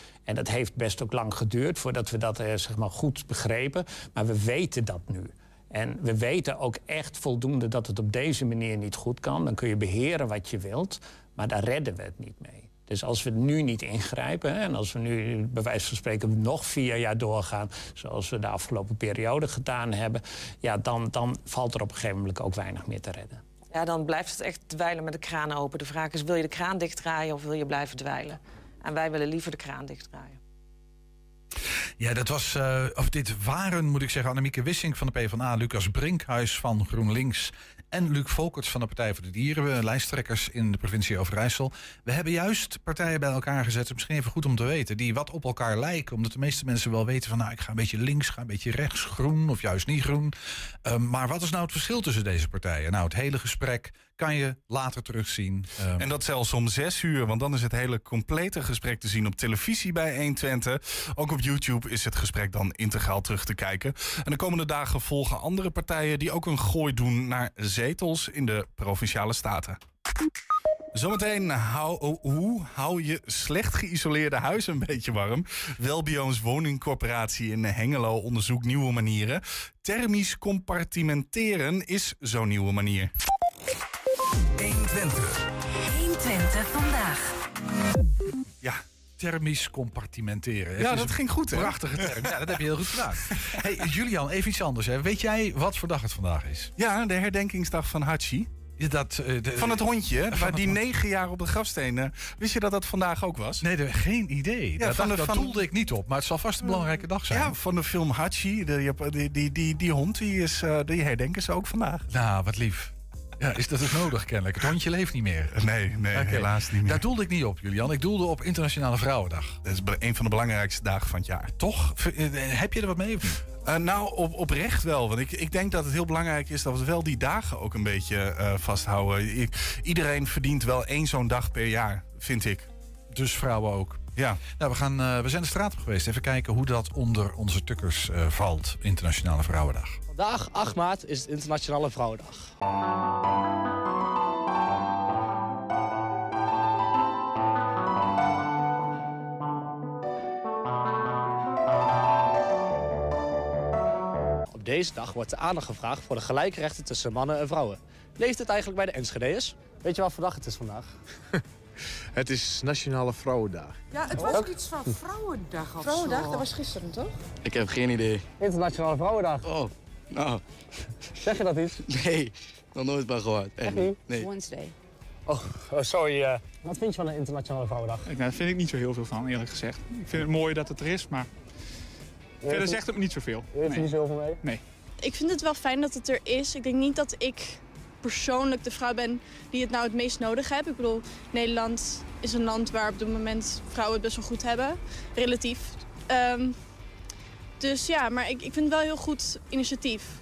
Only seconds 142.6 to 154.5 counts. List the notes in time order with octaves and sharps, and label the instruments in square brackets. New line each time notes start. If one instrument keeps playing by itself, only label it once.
[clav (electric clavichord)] G2 [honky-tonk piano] A5
[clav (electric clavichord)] F#3
B3
[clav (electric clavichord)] G2 [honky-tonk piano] B5
[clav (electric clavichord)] E4
B3
[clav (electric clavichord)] F#3 [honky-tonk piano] C6
[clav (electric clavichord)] B3 [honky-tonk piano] B5
[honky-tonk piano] A5
[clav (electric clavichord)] E4
[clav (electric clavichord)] F#3 [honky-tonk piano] G5
[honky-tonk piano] A5
G5
[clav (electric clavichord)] G2
B3
A2
G3
C4
[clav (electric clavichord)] A2 [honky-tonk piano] F#5
[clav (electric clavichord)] A2
G4
[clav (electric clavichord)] A2 [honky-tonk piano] G5
[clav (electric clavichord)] A2 [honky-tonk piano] A5
[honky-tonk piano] A5
[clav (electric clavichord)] G4 [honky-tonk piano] B5
[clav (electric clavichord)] C4 [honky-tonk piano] A5
[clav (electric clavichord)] C4
A2
B3
F#3
[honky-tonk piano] B5
[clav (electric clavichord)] G2
[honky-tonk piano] A5
[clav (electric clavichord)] D3 [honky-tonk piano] F#5
[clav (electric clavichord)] D3
B3
D3
D3
B3
D3
D3
B3
[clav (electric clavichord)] F#4 [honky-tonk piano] D5
[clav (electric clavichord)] F#4
A3
B2
A3
B2
F#4
C4
[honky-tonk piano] E5
[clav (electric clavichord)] B2
[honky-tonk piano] D5
A5
[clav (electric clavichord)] B2 [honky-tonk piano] G5
[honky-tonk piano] A5
[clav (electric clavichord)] C4
[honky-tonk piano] A5
[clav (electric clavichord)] F#4 [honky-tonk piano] D5
[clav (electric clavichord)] F#3 [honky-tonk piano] D5
[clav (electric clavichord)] D2
D2
[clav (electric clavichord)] D3 [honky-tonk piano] D5
[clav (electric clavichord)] D2
D2
[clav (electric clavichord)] F#3 [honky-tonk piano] E5
[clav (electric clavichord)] F#3
D2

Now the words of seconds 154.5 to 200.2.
Op deze dag wordt de aandacht gevraagd voor de gelijke rechten tussen mannen en vrouwen. Leeft het eigenlijk bij de Enschede'ers? Weet je wat voor dag het is vandaag? Het is Nationale Vrouwendag. Ja, het was iets van Vrouwendag of Vrouwendag, zo. dat was gisteren, toch? Ik heb geen idee. Internationale Vrouwendag. Oh, nou. Zeg je dat iets? Nee, nog nooit van gehoord. Echt niet? Nee. Wednesday. Oh, oh, sorry. eh. Wat vind je van de Internationale Vrouwendag? Ik, nou, daar vind ik niet zo heel veel van, eerlijk gezegd. Ik vind het mooi dat het er is, maar verder zegt het me niet zoveel. Je weet er niet zoveel mee? Nee. Ik vind het wel fijn dat het er is. Ik denk niet dat ik persoonlijk de vrouw ben die het nou het meest nodig heeft. Ik bedoel, Nederland is een land waar op dit moment vrouwen het best wel goed hebben. Relatief. Ehm, dus ja, maar ik, ik vind het wel een heel goed initiatief.